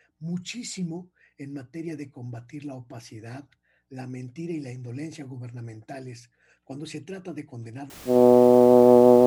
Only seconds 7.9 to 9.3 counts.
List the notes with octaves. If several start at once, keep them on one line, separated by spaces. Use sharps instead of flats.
B2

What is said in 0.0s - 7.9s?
muchísimo en materia de combatir la opacidad, la mentira y la indolencia gubernamentales cuando se trata de condenar